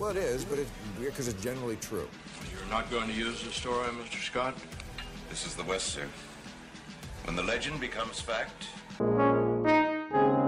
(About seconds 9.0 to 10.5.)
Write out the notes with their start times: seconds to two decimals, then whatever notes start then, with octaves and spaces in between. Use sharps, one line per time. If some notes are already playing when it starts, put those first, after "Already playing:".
Already playing: A#1 A#2 G#3
9.17 C#4
9.64 D#4
10.11 D#2 C#3 G#3 C4 G#4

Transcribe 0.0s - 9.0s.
Well, it is, but it's weird because it's generally true. You're not going to use the story, Mr. Scott? This is the West, sir. When the legend becomes fact,